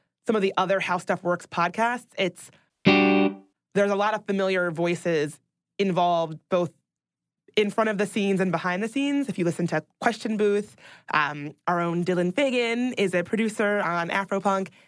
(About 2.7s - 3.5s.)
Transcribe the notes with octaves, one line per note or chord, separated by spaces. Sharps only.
G3 D4 F#4 G4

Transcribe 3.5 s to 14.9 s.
there's a lot of familiar voices involved, both in front of the scenes and behind the scenes. If you listen to Question Booth, um, our own Dylan Fagan is a producer on Afropunk.